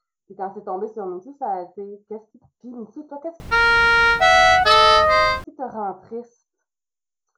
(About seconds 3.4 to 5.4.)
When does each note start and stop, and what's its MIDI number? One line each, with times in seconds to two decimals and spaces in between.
3.52 4.14 70
4.21 4.55 76
4.21 4.62 78
4.66 4.99 69
4.66 5.36 75
5.09 5.33 72